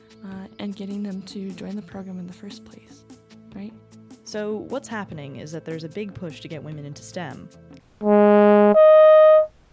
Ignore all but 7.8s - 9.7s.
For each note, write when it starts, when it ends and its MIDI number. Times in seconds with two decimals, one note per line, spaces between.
8.04 8.72 56
8.75 9.42 75